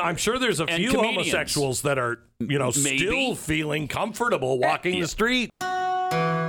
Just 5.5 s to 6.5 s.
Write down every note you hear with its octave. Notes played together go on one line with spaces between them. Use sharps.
F#4
E3